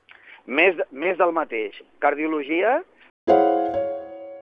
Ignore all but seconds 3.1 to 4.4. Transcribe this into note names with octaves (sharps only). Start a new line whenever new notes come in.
E4 G#4 C5 C#5 F5 F#5
C#5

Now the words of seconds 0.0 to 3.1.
Més, més del mateix. Cardiologia,